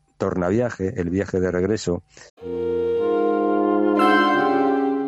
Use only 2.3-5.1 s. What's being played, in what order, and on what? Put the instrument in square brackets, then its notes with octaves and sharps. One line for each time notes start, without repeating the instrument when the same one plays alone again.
[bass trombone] F2 [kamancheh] A#4
[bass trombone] G#2 [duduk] F4
[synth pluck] D4 E6 G6 [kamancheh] F#5 C6
[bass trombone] C#3 [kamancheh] G4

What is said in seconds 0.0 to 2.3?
tornaviaje, el viaje de regreso,